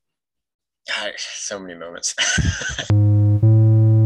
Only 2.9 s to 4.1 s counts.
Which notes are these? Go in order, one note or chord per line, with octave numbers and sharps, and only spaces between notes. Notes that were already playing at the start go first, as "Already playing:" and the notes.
Already playing: G#2
A2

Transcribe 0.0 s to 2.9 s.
I, so many moments.